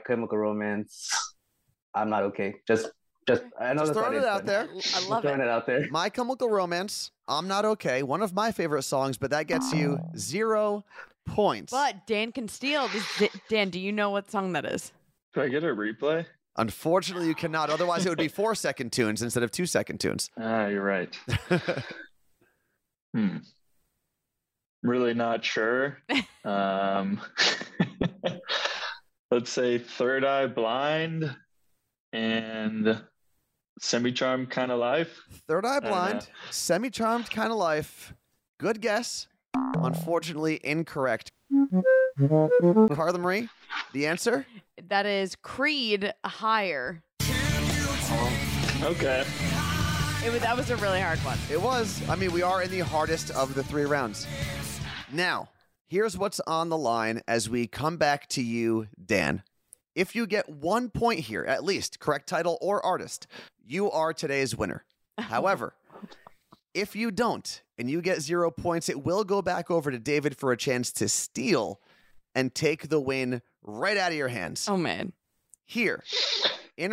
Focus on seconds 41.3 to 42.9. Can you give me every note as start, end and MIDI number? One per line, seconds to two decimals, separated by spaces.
41.51 41.63 61
41.71 41.79 54
41.84 42.04 72
42.17 42.27 49
42.29 42.48 51
42.49 42.58 71
42.61 42.74 53
42.74 42.84 57